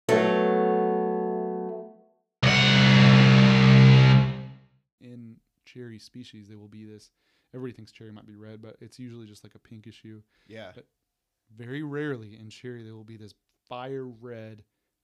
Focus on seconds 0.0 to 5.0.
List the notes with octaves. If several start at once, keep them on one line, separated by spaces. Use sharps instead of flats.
F#3 A3 B3
C2 F#5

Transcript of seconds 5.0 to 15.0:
in cherry species there will be this. Everybody thinks cherry might be red, but it's usually just like a pinkish hue. yeah. Very rarely in cherry there will be this fire red